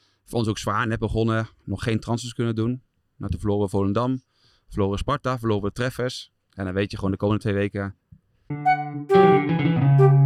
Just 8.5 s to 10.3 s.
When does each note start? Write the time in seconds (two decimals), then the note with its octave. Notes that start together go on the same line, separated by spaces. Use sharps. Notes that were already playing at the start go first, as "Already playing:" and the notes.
Already playing: D3
8.65 F#5
9.09 G4
9.15 F#3
9.23 E3
9.32 D3
9.49 E3
9.59 D3
9.65 E3
9.76 B2
9.82 C#3
9.98 G4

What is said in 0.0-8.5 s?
Voor ons ook zwaar, net begonnen. Nog geen transfers kunnen doen. Nou, toen verloren we Volendam. Verloren Sparta, verloren we Treffers. En dan weet je gewoon de komende twee weken...